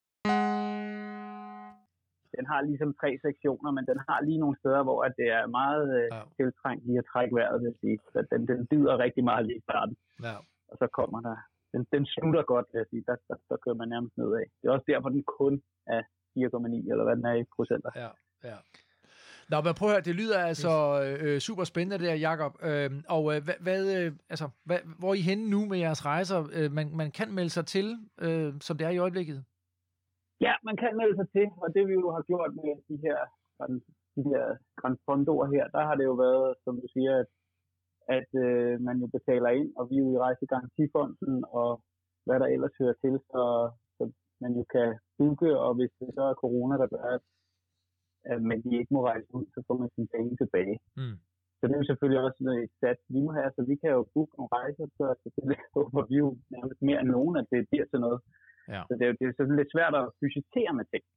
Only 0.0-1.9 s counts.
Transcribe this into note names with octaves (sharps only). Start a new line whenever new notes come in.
G#3 F#5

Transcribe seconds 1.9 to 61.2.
Så den har ligesom tre sektioner, men den har lige nogle steder, hvor at det er meget øh, Ja. tiltrængt lige at trække vejret, vil sige. Så den, den dyder rigtig meget lige i starten, Ja. og så kommer der... Den, den slutter godt, vil jeg sige. Der, der, der kører man nærmest nedad. Det er også derfor, den kun er 4,9, eller hvad den er i procenter. Ja, ja. Nå, men prøv at høre, det lyder altså øh, super spændende det der, Jacob. Øh, og øh, hvad, hvad, øh, altså, hvad, hvor er I henne nu med jeres rejser? Øh, man, man kan melde sig til, øh, som det er i øjeblikket. Ja, man kan melde sig til, og det vi jo har gjort med de her, de her Grand Fondoer her, der har det jo været, som du siger, at, at øh, man jo betaler ind, og vi er jo i rejsegarantifonden, og hvad der ellers hører til, så, så man jo kan booke, og hvis det så er corona, der gør, at, at man de ikke må rejse ud, så får man sine penge tilbage. Mm. Så det er jo selvfølgelig også noget et sats, vi må have, så vi kan jo booke nogle rejser, så selvfølgelig håber vi jo nærmest mere end nogen, at det bliver til noget. Ja. Så det er jo det er sådan lidt svært at budgettere med ting.